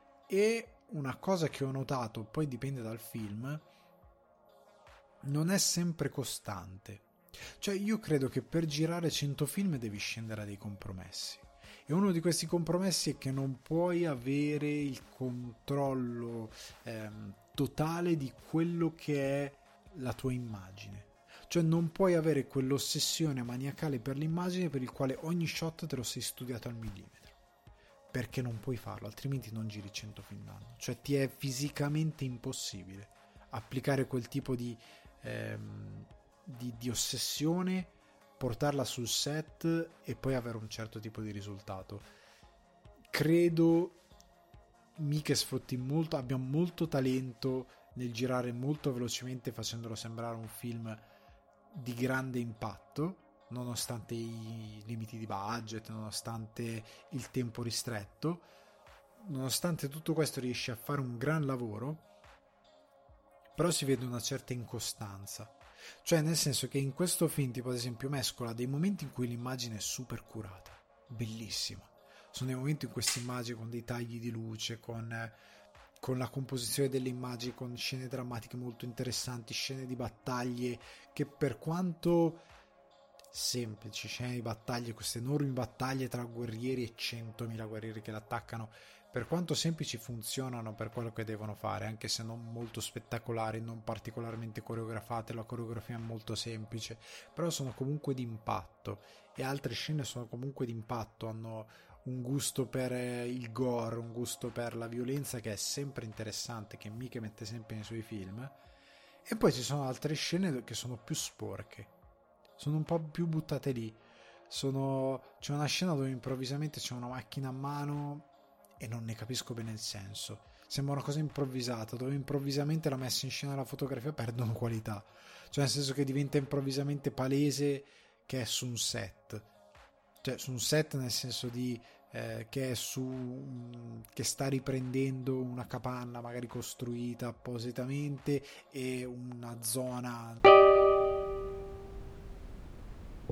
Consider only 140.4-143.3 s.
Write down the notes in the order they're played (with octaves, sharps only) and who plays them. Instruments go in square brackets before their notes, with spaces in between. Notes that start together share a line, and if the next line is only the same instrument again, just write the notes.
[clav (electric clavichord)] G4 D5 D#5